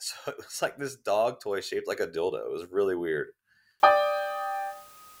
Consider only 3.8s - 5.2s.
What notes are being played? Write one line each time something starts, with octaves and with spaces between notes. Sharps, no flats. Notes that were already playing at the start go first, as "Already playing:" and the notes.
D5 G5 D#6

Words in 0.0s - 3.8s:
So it was like this dog toy shaped like a dildo. It was really weird.